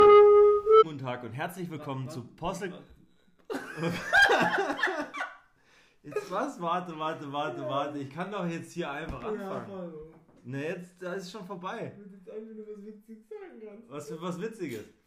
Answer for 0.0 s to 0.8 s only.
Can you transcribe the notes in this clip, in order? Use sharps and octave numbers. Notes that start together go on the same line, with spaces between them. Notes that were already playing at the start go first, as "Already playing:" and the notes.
Already playing: G#4
A4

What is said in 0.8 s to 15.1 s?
guten Tag und herzlich willkommen Was? zu Postel. Jetzt was? Warte, warte, warte, warte. Ich kann doch jetzt hier einfach anfangen. hallo. Ne, jetzt, da ist es schon vorbei. Ich würde jetzt einfach nur was Witziges sagen kannst. Was für was Witziges.